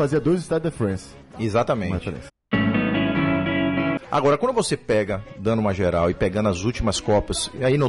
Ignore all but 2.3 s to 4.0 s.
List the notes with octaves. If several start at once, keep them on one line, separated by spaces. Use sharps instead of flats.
G#1 G#2 D#3 F#3 A3 C#4
B3 D#4
C#4 E4
F#1 F#2 D#3 C#4 E4
C#4 E4
C#3 E3 C#4 E4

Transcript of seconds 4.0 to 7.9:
Agora, quando você pega, dando uma geral e pegando as últimas Copas, e aí não